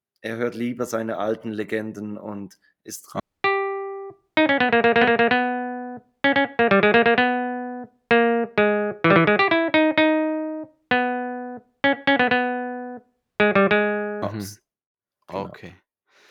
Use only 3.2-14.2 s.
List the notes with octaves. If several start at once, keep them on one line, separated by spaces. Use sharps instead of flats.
G4
D#4
C#4
B3
A#3
A#3
A#3
B3
A#3
A#3
B3
C#4
C#4
A#3
G3
G#3
A#3
A#3
B3
A#3
G#3
E3
G3
E3
G#3
G4
E4
D#4
D#4
B3
C#4
C#4
B3
B3
G#3
G3
G#3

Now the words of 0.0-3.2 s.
er hört lieber seine alten Legenden und ist Mhm.